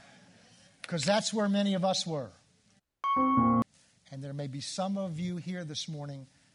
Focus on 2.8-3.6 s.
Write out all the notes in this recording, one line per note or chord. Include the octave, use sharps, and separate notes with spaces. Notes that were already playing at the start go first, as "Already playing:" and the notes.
C#6
C4
A#2